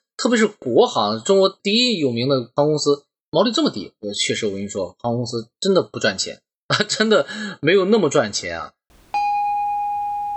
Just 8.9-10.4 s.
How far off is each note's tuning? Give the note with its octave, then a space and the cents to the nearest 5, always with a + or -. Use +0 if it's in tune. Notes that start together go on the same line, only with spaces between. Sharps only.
G#5 -20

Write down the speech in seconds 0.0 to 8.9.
特别是国航，中国第一有名的航空公司，毛利这么低？确实，我跟你说，航空公司真的不赚钱。啊， 真的没有那么赚钱啊，